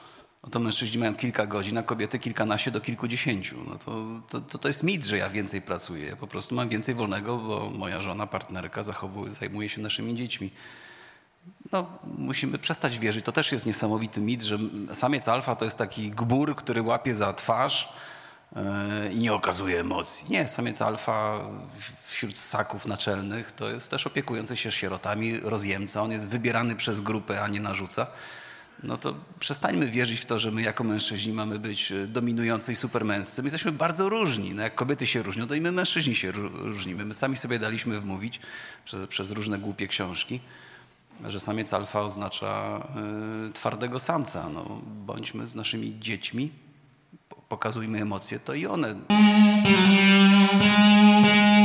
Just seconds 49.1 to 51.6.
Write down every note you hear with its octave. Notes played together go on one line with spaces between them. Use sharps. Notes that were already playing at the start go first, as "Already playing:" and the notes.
Already playing: G#3
G3
F#3
G3
G#3
G#3